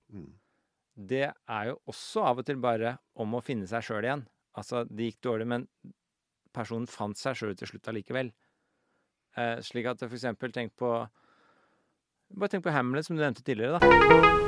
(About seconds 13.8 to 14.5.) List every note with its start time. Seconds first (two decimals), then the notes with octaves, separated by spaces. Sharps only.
13.82 C#2 B4
13.91 A#4
14.01 G#4
14.09 E3 A#4
14.23 G#4